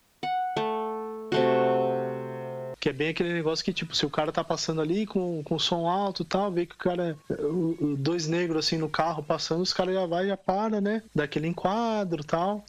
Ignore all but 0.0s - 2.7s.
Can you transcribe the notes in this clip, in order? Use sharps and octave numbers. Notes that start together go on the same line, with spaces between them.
F#5
A3
C3 A3 F#4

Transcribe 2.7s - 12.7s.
Que é bem aquele negócio que, tipo, se o cara tá passando ali com, com som alto e tal, vê que o cara. dois negros assim no carro passando, os caras já vai, já para, né? Daquele enquadro tal.